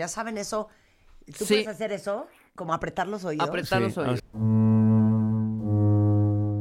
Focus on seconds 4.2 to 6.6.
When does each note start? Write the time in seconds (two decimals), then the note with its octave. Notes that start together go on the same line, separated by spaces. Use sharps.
4.38 A2
5.63 G#2